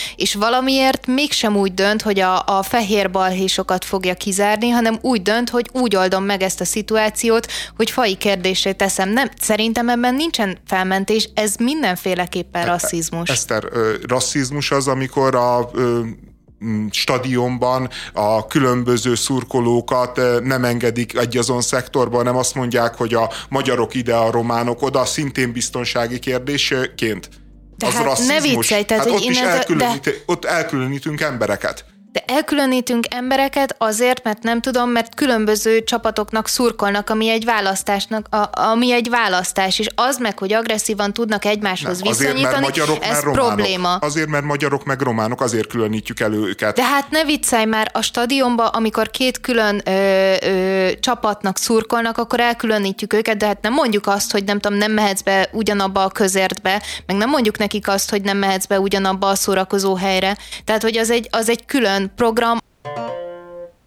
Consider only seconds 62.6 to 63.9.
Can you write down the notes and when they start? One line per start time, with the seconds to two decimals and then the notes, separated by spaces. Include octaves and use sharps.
62.85 D3
62.96 A#3
63.08 F3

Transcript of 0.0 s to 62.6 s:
és valamiért azért mégsem úgy dönt, hogy a, a fehér balhésokat fogja kizárni, hanem úgy dönt, hogy úgy oldom meg ezt a szituációt, hogy fai kérdésre teszem. Nem, szerintem ebben nincsen felmentés, ez mindenféleképpen rasszizmus. Eszter, rasszizmus az, amikor a stadionban a különböző szurkolókat nem engedik egy azon szektorban, nem azt mondják, hogy a magyarok ide, a románok oda, szintén biztonsági kérdésként. De az rasszizmus. ne viccelj, tehát, hát hogy ott, is elkülönít, de... ott elkülönítünk embereket. De elkülönítünk embereket azért, mert nem tudom, mert különböző csapatoknak szurkolnak, ami egy választásnak, a, ami egy választás, és az meg, hogy agresszívan tudnak egymáshoz nem, azért, viszonyítani, mert magyarok, ez mert probléma. Azért, mert magyarok meg románok, azért különítjük elő őket. De hát ne viccelj már, a stadionba, amikor két külön ö, ö, csapatnak szurkolnak, akkor elkülönítjük őket, de hát nem mondjuk azt, hogy nem tudom, nem mehetsz be ugyanabba a közértbe, meg nem mondjuk nekik azt, hogy nem mehetsz be ugyanabba a szórakozó helyre. Tehát, hogy az egy, az egy külön olyan program,